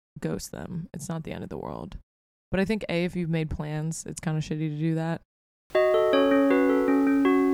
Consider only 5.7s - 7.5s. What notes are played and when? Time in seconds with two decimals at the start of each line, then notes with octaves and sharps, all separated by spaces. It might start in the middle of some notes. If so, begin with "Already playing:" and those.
5.75 F#4 D#5
5.94 A4
6.13 C#4 C#5
6.31 C#4
6.50 F#4 B4
6.69 A4
6.88 C#4
7.07 C#4
7.25 F#4